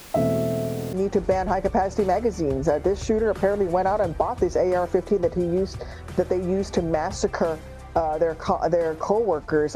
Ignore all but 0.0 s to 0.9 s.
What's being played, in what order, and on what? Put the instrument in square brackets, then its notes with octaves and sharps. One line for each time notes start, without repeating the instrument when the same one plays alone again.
[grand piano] E1 E2 B2 A3 C4 E5